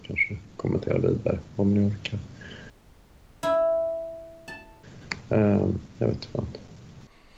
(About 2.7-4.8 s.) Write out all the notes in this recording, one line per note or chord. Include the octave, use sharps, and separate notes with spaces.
E4
A5